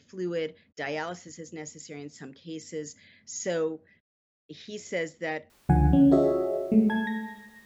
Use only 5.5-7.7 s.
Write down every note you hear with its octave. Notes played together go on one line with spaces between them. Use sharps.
C#2 D3 F3 F#5 G#5
C#4
F4 F#4 G#4 C#5 D#5 E5
G#3 A3
A5 G#6
A#6